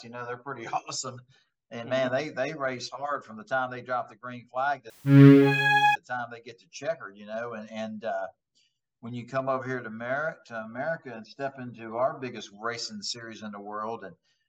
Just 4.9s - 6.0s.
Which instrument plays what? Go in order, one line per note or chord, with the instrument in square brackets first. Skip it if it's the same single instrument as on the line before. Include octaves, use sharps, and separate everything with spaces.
[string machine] C#3
G#5